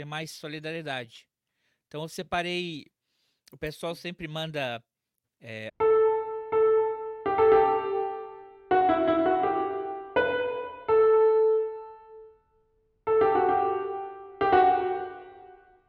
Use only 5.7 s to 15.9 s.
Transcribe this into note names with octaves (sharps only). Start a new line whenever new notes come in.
A4
A4
G4
A4
G4
F#4
E4
E4
F#4
G4
B4
A4
A4
G4
F#4
G4
G4
F#4